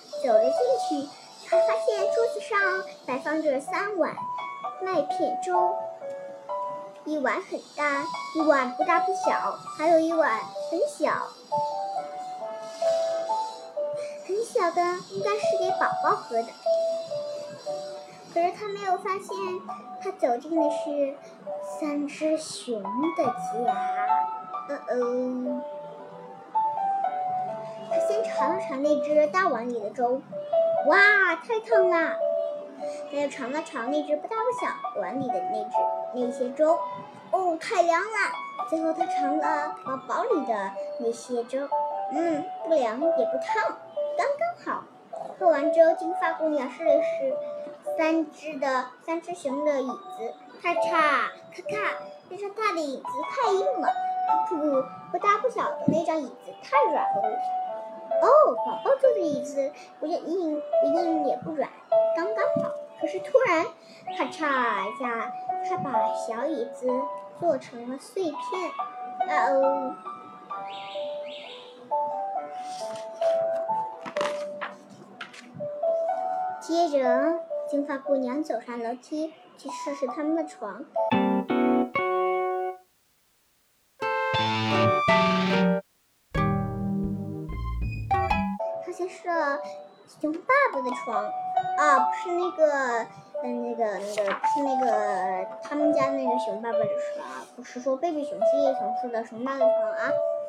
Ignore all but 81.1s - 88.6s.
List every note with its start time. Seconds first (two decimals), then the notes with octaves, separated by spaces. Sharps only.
81.12 G3 A#3 C4 A5
81.50 B3 C#4 E4 F#4 A4
81.95 F#4 C#5
84.02 A4 C5
84.35 A2 A5
84.70 D3 G3 F#4 D6
85.08 F#3 G4 E5 A5
85.50 G3 A#4
86.34 F#1 A#2 D#3 G3 G4 C#5
87.03 G#2
87.49 D#1 A#1 C6
87.82 G#1 D2 A2 D#7
88.11 F2 F#4 E5 G5 D7
88.30 F#3 G3 G#5 B5